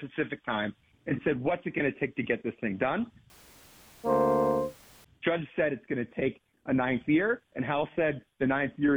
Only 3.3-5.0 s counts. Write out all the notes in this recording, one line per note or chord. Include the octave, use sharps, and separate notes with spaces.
D2 A#3 C5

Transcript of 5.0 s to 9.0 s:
Judge said it's going to take a ninth year, and Hal said the ninth year